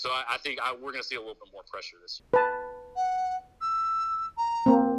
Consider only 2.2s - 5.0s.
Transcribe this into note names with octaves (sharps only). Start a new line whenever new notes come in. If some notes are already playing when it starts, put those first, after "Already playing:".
B4 A5
F#5
E6
A#5
A#3 C4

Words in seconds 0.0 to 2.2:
So I, I think I, we're going to see a little bit more pressure this